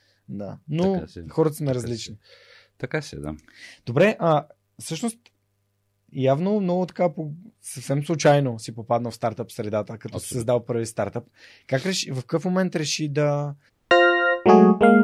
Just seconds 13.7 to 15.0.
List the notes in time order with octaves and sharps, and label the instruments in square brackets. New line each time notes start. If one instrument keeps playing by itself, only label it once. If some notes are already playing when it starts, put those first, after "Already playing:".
[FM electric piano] F4 C5 F6 A#6
F#3 G#3 A3 F#4 G#4
G#3 A#3 F5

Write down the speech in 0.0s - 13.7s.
Да. Но си. хората сме Така различни. си. Така си, да. Добре, а всъщност явно много така по, съвсем случайно си попаднал в стартъп средата, като си Абсолютно. създал първи стартъп. Как реши, в какъв момент реши да,